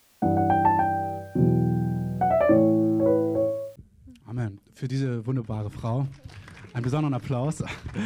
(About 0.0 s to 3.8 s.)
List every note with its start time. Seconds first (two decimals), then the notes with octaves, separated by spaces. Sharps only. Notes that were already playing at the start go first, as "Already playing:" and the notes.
0.22 G2 E3 F#5
0.37 F#5
0.50 G5
0.65 A5
0.79 G5
1.35 E2 B2 F#3
2.21 F#5
2.30 E5
2.41 D5
2.49 A2 E3 C#5
3.00 C#5
3.06 B4
3.35 C#5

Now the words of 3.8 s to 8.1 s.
Amen. Für diese wunderbare Frau. Einen besonderen Applaus.